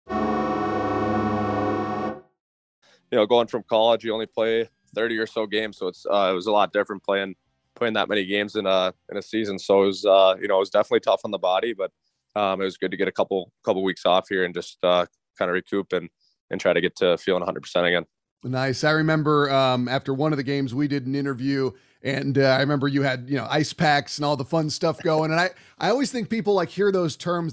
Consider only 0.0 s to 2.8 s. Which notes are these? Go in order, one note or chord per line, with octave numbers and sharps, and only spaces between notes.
D2 G#2 E3 F#4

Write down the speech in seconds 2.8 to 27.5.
you know, going from college, you only play 30 or so games. So it's, uh, it was a lot different playing, playing that many games in a, in a season. So it was, uh, you know, it was definitely tough on the body, but um, it was good to get a couple, couple weeks off here and just kind of recoup and, and try to get to feeling 100% again. Nice. I remember um, after one of the games we did an interview, and uh, I remember you had you know ice packs and all the fun stuff going. And I I always think people like hear those terms.